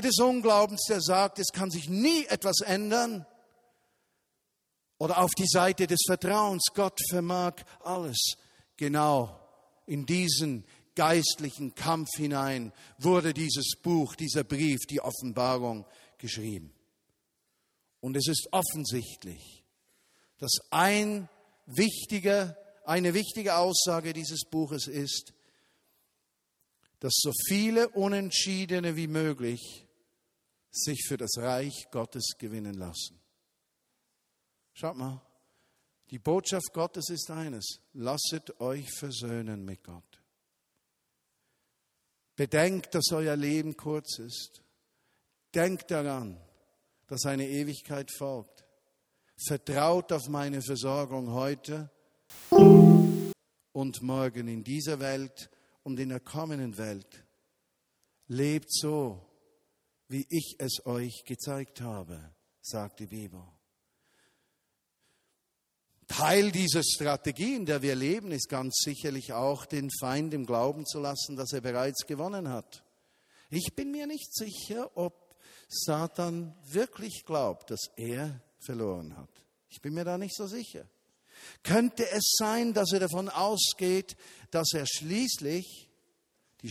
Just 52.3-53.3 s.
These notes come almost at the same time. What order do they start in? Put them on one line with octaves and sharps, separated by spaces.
F4 G4 G#3 E3